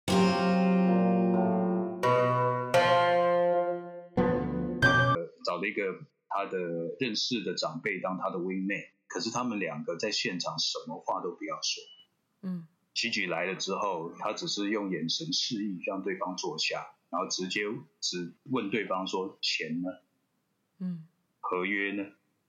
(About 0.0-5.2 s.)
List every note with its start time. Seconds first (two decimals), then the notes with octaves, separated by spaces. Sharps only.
0.08 C3 F#3 F4 G4 D6
0.87 A#2
1.34 A2
2.03 B2
2.74 F3
4.17 D2 F3 B3
4.82 B2 C#4 D6 G6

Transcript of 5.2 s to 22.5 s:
找了一个他的 认识的长辈当他的 wingman。可是他们两个在现场什么话都不要说。嗯，Gigi 来了之后，他只是用眼神示意让对方坐下，然后直接 只问对方说：“钱呢？嗯，合约呢？”